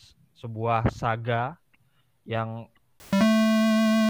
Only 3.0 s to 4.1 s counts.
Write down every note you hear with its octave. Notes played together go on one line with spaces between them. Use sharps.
G3
A3